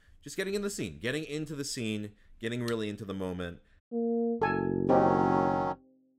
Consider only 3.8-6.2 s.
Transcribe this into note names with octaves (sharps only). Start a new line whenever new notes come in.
A#3
F#1 A4 G#5
D#3 F#3 C4 C#4 D#4 G4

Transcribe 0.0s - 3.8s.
just getting in the scene getting into the scene getting really into the moment